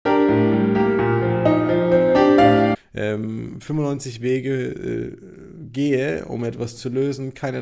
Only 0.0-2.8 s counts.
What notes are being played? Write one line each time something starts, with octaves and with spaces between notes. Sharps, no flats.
D4 G4 A#4
A2
G3
A#3 G4
A#2
F3
D#4
F3
C4
D4 G4
A2 D5 F5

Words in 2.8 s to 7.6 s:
ähm, 95 Wege äh, gehe, um etwas zu lösen, keiner